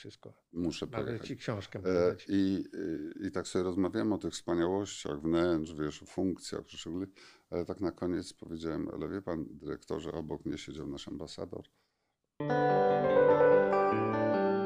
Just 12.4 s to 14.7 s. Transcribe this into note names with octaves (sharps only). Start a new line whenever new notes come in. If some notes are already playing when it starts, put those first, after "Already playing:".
Already playing: D3
B3 C5
G3
B4
D3
C5
D3
B4
D4 A4
B4
G3
G4
A2
D4 D5
G3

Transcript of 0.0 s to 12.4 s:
wszystko. Muszę Nawet pojechać. ci książkę E. I, i, I tak sobie rozmawiamy o tych wspaniałościach wnętrz, wiesz, o funkcjach ale tak na koniec powiedziałem, ale wie pan, dyrektorze, obok mnie siedział nasz ambasador,